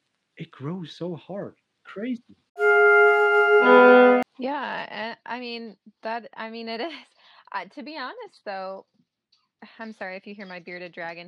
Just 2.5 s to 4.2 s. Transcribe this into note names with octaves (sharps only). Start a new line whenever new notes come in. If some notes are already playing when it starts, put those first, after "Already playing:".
G#4 F5
G3 G#3 B3